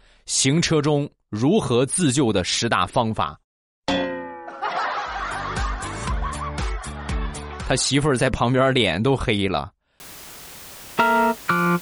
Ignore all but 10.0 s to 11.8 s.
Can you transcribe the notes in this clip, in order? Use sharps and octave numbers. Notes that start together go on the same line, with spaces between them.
A#3 A4 E5 A#5 F6
F3 D6 F6 F#6